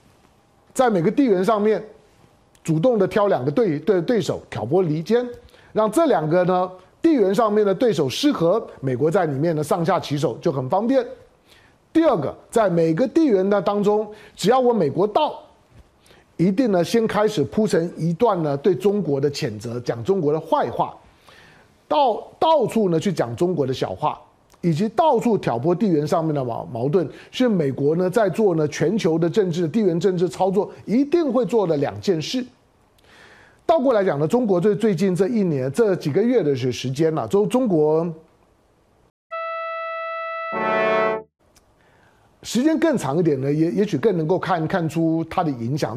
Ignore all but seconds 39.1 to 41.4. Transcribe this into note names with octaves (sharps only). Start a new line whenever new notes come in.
E5
D#2 F#3 A3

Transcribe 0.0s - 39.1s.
在每个地缘上面主动的挑两个对对对手挑拨离间，让这两个呢地缘上面的对手失和，美国在里面呢上下其手就很方便。第二个，在每个地缘的当中，只要我美国到。一定呢，先开始铺成一段呢对中国的谴责，讲中国的坏话，到到处呢去讲中国的小话，以及到处挑拨地缘上面的矛矛盾，是美国呢在做呢全球的政治地缘政治操作一定会做的两件事。倒过来讲呢，中国最最近这一年这几个月的时时间了，中中国